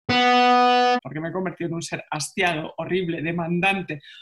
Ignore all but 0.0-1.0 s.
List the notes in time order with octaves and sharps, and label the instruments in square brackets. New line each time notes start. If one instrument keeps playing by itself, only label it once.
[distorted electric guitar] B3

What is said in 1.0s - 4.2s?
porque me he convertido en un ser hastiado, horrible, demandante,